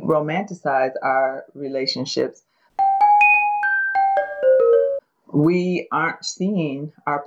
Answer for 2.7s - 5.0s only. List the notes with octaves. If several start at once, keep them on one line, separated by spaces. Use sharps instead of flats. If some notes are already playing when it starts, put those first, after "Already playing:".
G5
G#5
D#7
G#5
G6
G5
D5
C5
A#4
C#5